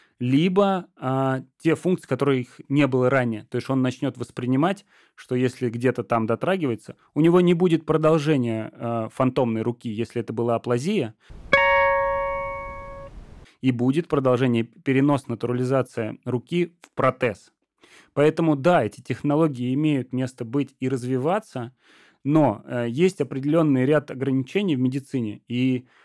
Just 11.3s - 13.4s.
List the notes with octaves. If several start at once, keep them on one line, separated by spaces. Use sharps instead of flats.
C#5 A#5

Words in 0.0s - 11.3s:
либо а, те функции, которые их не было ранее. То есть он начнет воспринимать, что если где-то там дотрагивается, у него не будет продолжения а, фантомной руки, если это была аплазия,